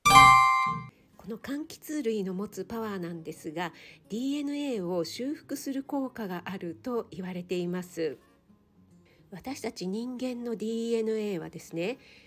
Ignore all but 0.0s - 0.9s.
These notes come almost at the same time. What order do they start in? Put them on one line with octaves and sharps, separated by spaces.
D6 G5 C6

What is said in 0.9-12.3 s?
この柑橘類の持つパワーなんですが DNA を修復する効果があると言われています。私たち人間の DNA はですね